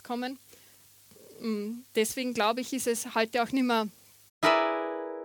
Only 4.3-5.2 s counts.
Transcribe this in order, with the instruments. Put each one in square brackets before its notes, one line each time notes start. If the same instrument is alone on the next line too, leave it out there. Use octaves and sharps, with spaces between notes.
[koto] E4 G#4 A#4 B4 D5 E5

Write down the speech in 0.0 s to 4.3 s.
kommen. Mm, deswegen glaube ich, ist es heute auch nicht mehr